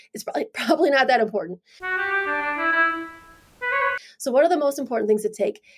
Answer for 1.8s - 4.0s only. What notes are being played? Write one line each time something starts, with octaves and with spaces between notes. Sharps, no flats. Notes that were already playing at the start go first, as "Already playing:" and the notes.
F#4
G4
G4
D4
D4
E4
E4
B4
C#5
B4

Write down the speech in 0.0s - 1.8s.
it's probably, probably not that important.